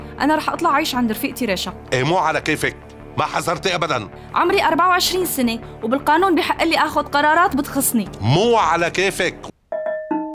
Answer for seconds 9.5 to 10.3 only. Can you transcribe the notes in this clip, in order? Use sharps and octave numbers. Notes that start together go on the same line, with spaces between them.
D#5
D#5
D#4